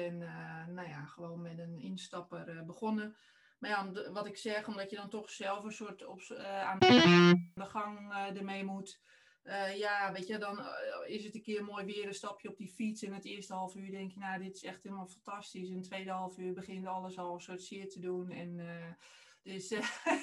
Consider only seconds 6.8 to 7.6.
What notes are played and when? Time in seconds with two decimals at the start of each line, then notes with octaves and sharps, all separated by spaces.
6.82 F#4
6.90 B3
6.97 E4
7.05 F3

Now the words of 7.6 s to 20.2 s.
de gang ermee moet. Ja, weet je, dan is het een keer mooi weer een stapje op die fiets. En het eerste half uur denk je, nou, dit is echt helemaal fantastisch. En het tweede half uur begint alles al een soort zeer te doen. En dus uh,